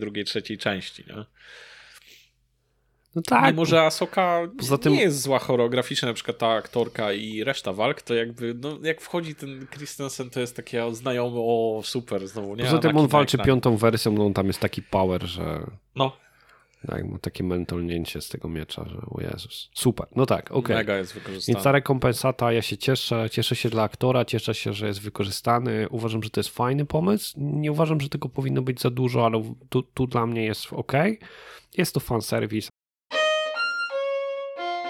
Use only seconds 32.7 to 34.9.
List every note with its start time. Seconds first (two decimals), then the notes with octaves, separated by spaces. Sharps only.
33.11 D#5
33.56 F6
33.92 C#5
34.57 F4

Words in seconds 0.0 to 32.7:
drugiej, trzeciej części, nie? No tak. Mimo, że Asoka Poza tym... nie jest zła choreograficznie, na przykład ta aktorka i reszta walk, to jakby, no jak wchodzi ten Christensen, to jest takie znajomy, o super, znowu, nie? Poza tym on walczy piątą wersją, no on tam jest taki power, że... No. Tak, ma takie mentolnięcie z tego miecza, że o Jezus. Super, no tak, okej. Okay. Mega jest wykorzystany. Więc ta rekompensata, ja się cieszę, cieszę się dla aktora, cieszę się, że jest wykorzystany. Uważam, że to jest fajny pomysł. Nie uważam, że tego powinno być za dużo, ale tu, tu dla mnie jest ok. Jest to fanserwis,